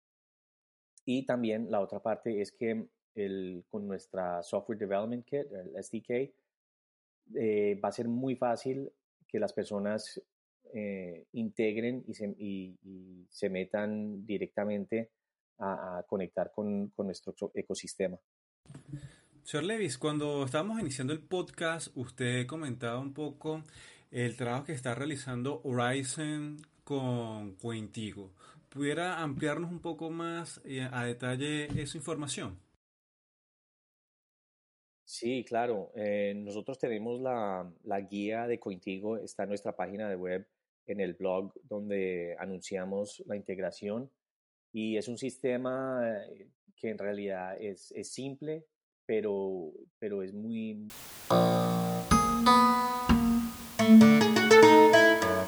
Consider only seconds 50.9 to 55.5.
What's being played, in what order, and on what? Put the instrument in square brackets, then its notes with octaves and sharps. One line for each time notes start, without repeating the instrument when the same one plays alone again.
[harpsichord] A#1
[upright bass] A#3 [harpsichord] G#4
[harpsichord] B3
[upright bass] A#3
[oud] A3
D3
G#4
F#4
A4
D#4
E4
F#2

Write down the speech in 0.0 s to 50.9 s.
Y también la otra parte es que el, con nuestra Software Development Kit, el SDK, eh, va a ser muy fácil que las personas eh, integren y se, se, metan directamente a, conectar con, con, nuestro ecosistema. Señor Levis, cuando estábamos iniciando el podcast, usted comentaba un poco el trabajo que está realizando Horizon con Cointigo. ¿Pudiera ampliarnos un poco más eh, a detalle esa información? Sí, claro. Eh, nosotros tenemos la, guía de Cointigo, está en nuestra página de web, en el blog donde anunciamos la integración. Y es un sistema eh, que en realidad es, simple, pero, pero es muy,